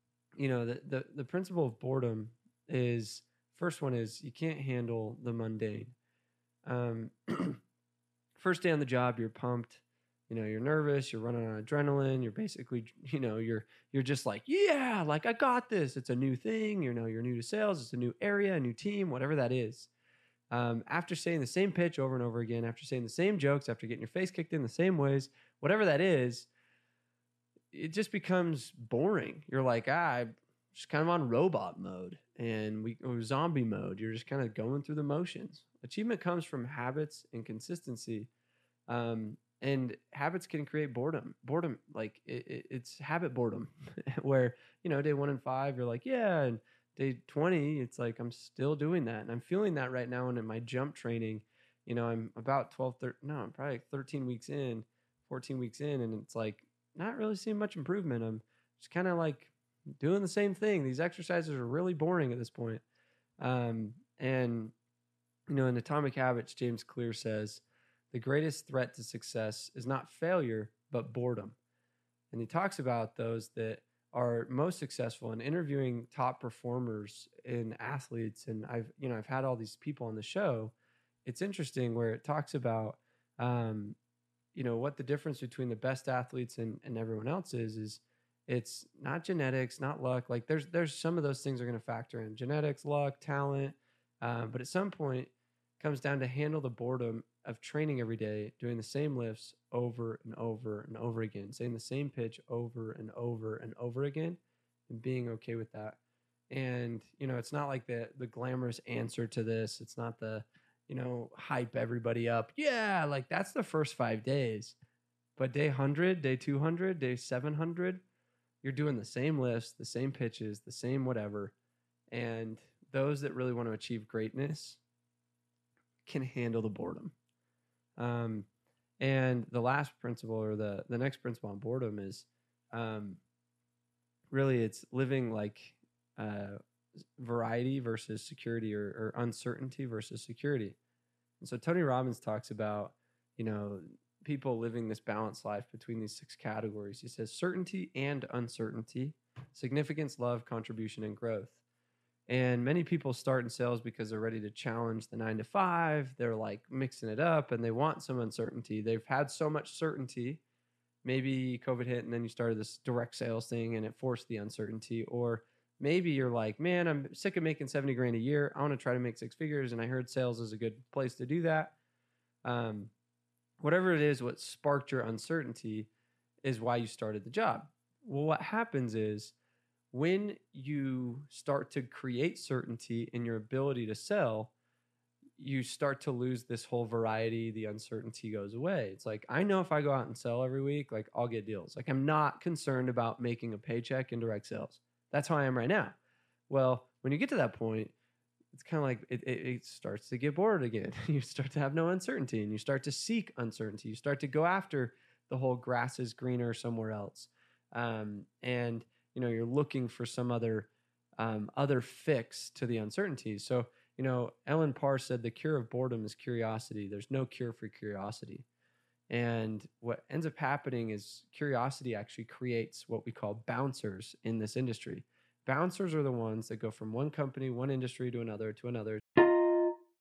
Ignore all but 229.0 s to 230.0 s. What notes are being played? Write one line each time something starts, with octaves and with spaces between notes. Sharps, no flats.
F4 D#5 A#5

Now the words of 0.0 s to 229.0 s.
you know, the, the the principle of boredom is first one is you can't handle the mundane. Um, first day on the job, you're pumped you know you're nervous you're running on adrenaline you're basically you know you're you're just like yeah like i got this. It's a new thing you know you're new to sales it's a new area a new team whatever that is. Um, after saying the same pitch over and over again after saying the same jokes after getting your face kicked in the same ways whatever that is it just becomes boring. You're like ah, i'm just kind of on robot mode and we or zombie mode. You're just kind of going through the motions. Achievement comes from habits and consistency um, and habits can create boredom. Boredom like it, it, it's habit boredom where you know day one and five you're like yeah and day 20 it's like i'm still doing that and i'm feeling that right now and in my jump training you know i'm about 12 13, no i'm probably 13 weeks in 14 weeks in and it's like not really seeing much improvement. I'm just kind of like doing the same thing these exercises are really boring at this point um, and you know in atomic habits james clear says the greatest threat to success is not failure, but boredom. And he talks about those that are most successful in interviewing top performers in athletes. And I've, you know, I've had all these people on the show. It's interesting where it talks about, um, you know, what the difference between the best athletes and, and everyone else is, is it's not genetics, not luck. Like there's, there's some of those things are going to factor in genetics, luck, talent. Um, but at some point comes down to handle the boredom of training every day, doing the same lifts over and over and over again, saying the same pitch over and over and over again, and being okay with that. And you know, it's not like the the glamorous answer to this. It's not the you know hype everybody up. Yeah, like that's the first five days. But day hundred, day two hundred, day seven hundred, you're doing the same lifts, the same pitches, the same whatever. And those that really want to achieve greatness can handle the boredom um, and the last principle, or the the next principle on boredom, is um, really it's living like uh, variety versus security, or, or uncertainty versus security. And so Tony Robbins talks about you know people living this balanced life between these six categories. He says certainty and uncertainty, significance, love, contribution, and growth. And many people start in sales because they're ready to challenge the nine to five. They're like mixing it up and they want some uncertainty. They've had so much certainty. Maybe COVID hit and then you started this direct sales thing and it forced the uncertainty. Or maybe you're like, man, I'm sick of making 70 grand a year. I want to try to make six figures. And I heard sales is a good place to do that. Um, whatever it is, what sparked your uncertainty is why you started the job. Well, what happens is, when you start to create certainty in your ability to sell, you start to lose this whole variety. The uncertainty goes away. It's like, I know if I go out and sell every week, like I'll get deals. Like I'm not concerned about making a paycheck in direct sales. That's how I am right now. Well, when you get to that point, it's kind of like it, it, it, starts to get bored again. you start to have no uncertainty and you start to seek uncertainty. You start to go after the whole grass is greener somewhere else. Um, and you know you're looking for some other um, other fix to the uncertainty. So you know, Ellen Parr said the cure of boredom is curiosity. There's no cure for curiosity. And what ends up happening is curiosity actually creates what we call bouncers in this industry. Bouncers are the ones that go from one company, one industry to another, to another,